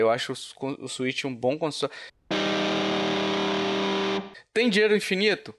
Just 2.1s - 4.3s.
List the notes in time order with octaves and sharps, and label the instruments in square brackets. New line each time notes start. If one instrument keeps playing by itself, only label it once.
[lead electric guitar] G3 D#4